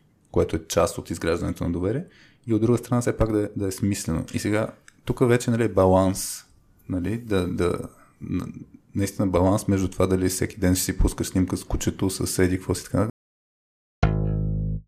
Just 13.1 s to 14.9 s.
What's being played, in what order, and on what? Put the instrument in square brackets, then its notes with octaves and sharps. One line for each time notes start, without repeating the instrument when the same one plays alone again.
[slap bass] G#1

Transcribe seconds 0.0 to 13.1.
което е част от изграждането на доверие, и от друга страна все пак да, да е смислено. И сега, тук вече нали, е баланс, нали, да, да, наистина баланс между това дали всеки ден ще си пускаш снимка с кучето, с седи, какво си така.